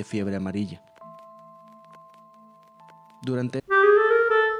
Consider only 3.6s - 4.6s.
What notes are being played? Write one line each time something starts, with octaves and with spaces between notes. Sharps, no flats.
G4
G#4
A4
A#4
A4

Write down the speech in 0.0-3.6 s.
fiebre amarilla. Durante